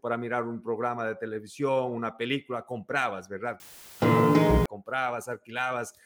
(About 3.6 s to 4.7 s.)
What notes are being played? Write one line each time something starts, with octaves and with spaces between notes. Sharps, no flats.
A#2 D3 E3
G#3 D#4
B1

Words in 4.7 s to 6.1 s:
Comprabas alquilabas,